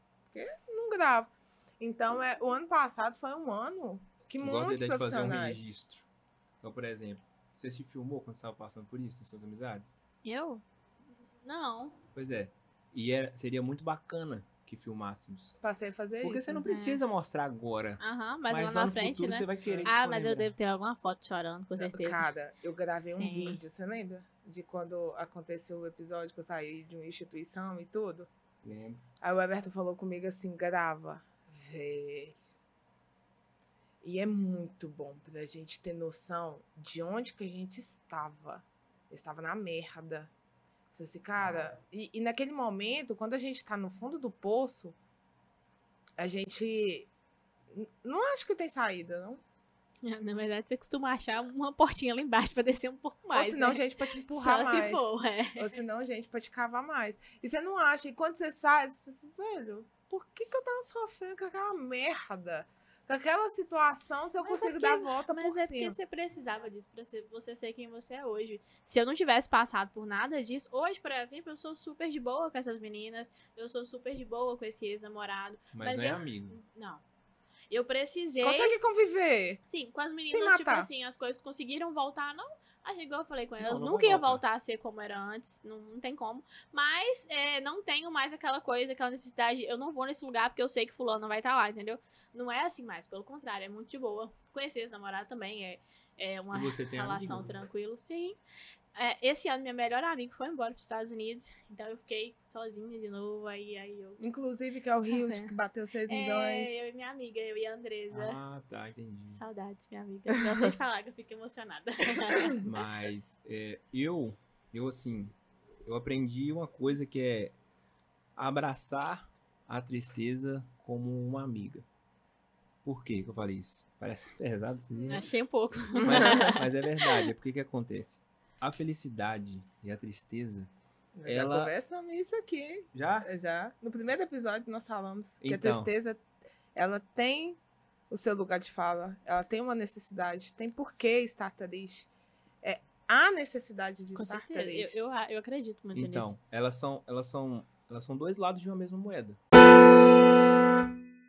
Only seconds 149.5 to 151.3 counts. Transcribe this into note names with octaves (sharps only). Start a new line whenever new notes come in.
F3 B3 A4 B4